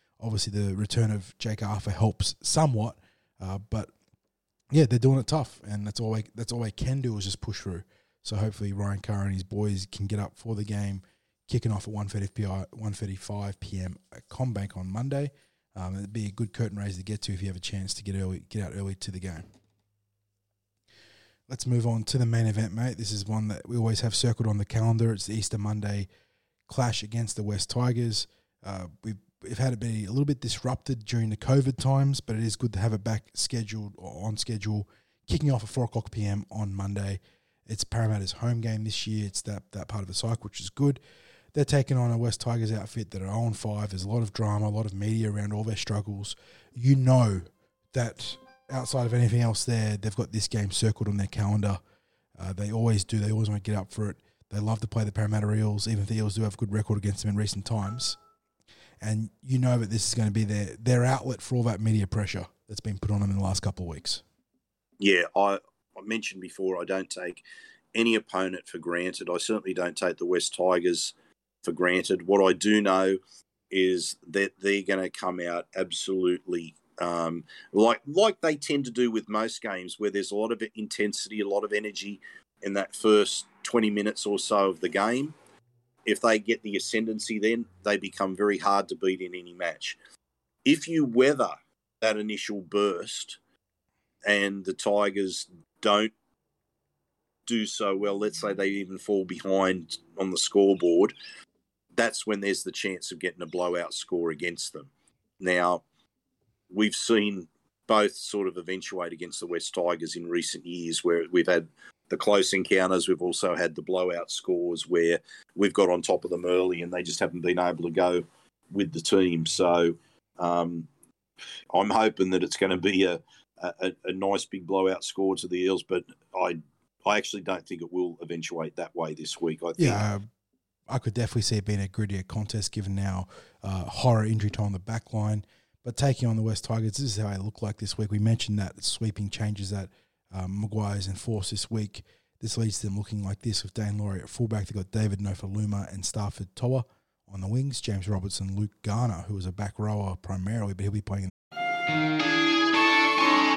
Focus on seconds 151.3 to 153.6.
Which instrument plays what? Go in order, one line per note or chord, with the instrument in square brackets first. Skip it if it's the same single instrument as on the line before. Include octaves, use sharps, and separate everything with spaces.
[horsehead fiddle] F5
[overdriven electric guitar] D#3
[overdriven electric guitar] D4 [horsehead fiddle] E4 [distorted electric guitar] G#4
[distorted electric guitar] D4 A5 [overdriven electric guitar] A4 [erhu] C#6
[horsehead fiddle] C#4 D#4 [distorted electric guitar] G#5 C6